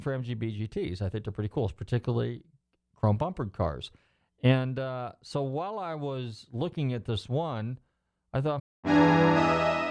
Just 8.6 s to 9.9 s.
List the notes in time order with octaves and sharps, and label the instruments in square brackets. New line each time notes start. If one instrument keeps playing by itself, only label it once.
[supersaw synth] E2 G2 E3 D4 G#5 A#5
D#5 E5 D#6 E6